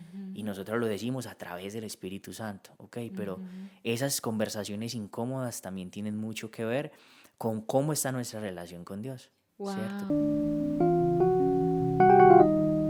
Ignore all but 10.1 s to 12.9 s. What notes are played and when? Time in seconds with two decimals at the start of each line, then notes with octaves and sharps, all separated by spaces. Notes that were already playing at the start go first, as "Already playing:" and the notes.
Already playing: D#3 D4 D5
10.20 A3
10.41 E3
10.60 C4
10.80 E3 F4 F5
11.01 C#3
11.20 F3 F#4 F#5
11.40 C#4
11.60 E3
11.80 C3
12.00 G3 F#4 F#5
12.10 G4 G5
12.20 D#3 F#4 F#5
12.30 F4 F5
12.40 G3 D#4 D#5
12.60 D#3